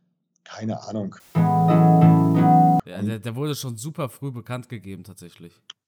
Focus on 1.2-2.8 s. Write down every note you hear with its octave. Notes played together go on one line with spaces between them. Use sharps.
A2 E3 G#3 B3
F#3 C#4 E4 A4 D#5
A2 E3 A3 E4
F#3 B3 D#4